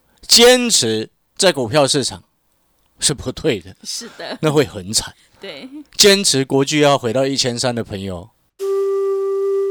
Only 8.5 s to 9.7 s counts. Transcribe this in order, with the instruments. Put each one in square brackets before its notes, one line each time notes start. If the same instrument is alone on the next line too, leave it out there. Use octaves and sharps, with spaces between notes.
[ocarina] G4